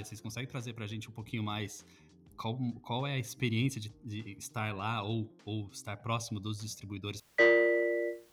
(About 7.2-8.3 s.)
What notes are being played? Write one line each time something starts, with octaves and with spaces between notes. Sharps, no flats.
F4 A#4 D5 B6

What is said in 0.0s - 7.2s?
Vocês conseguem trazer para a gente um pouquinho mais qual, qual é a experiência de, de estar lá ou, ou estar próximo dos distribuidores